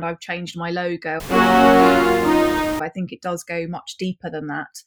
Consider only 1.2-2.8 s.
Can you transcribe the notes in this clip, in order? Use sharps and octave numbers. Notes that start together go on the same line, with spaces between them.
F#3 A#3 C#4 F#4
F4
D#4